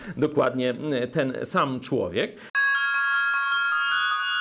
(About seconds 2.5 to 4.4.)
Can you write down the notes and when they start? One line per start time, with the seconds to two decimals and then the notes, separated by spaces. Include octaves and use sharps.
2.55 C#6 G#6
2.75 F6
2.94 C#6
3.14 F6
3.34 C#6
3.52 F6
3.72 D#6
3.91 F#6
4.11 D#6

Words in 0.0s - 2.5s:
dokładnie mm, ten sam człowiek.